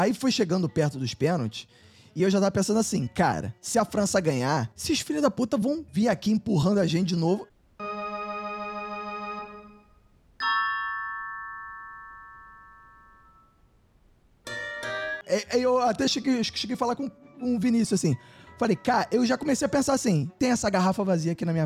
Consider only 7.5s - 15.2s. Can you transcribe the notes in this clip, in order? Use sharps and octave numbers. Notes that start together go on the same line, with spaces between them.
G#3 D#5 D#6
A#5 C#6 E6 G6 A6
A#4 D5
D#4 G4 G#6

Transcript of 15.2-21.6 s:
É, é, eu até cheguei, cheguei a falar com, o Vinícius assim. Falei, cara, eu já comecei a pensar assim: tem essa garrafa vazia aqui na minha